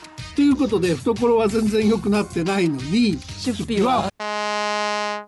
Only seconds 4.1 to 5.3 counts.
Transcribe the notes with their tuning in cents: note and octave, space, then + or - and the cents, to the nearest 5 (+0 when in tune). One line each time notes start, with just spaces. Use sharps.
G#3 +10